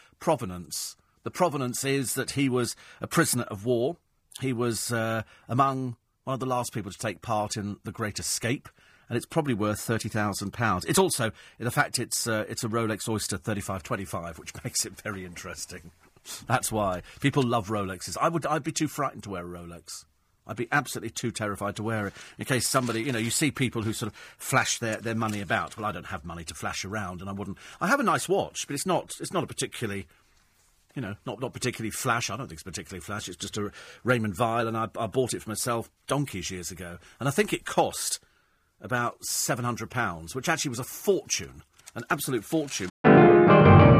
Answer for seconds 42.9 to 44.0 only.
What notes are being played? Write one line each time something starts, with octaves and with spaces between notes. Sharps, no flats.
D3 F3 G3 A3 B3 D4
G#3 D#4 F4
D#3 G3 G#3 C5 D5
G1 A#2 D#3 C5 G5
C2 F2 C#4 D#4 D5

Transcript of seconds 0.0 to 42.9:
provenance. The provenance is that he was a prisoner of war he was uh, among one of the last people to take part in the Great Escape, and it's probably worth thirty thousand pounds. It's also the fact it's uh, it's a Rolex Oyster thirty five twenty five, which makes it very interesting. That's why people love Rolexes. I would I'd be too frightened to wear a Rolex. I'd be absolutely too terrified to wear it in case somebody, you know, you see people who sort of flash their, their money about. Well, I don't have money to flash around, and I wouldn't. I have a nice watch, but it's not it's not a particularly you know, not, not particularly flash. I don't think it's particularly flash. It's just a Raymond Weil, and I, I bought it for myself donkeys years ago. And I think it cost about £700, which actually was a fortune, an absolute fortune.